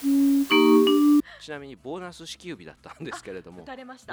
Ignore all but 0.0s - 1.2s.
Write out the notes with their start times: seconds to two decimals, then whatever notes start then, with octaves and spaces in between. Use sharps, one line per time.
0.03 C#4
0.50 A#3 D#4 G4 C#6
0.87 D4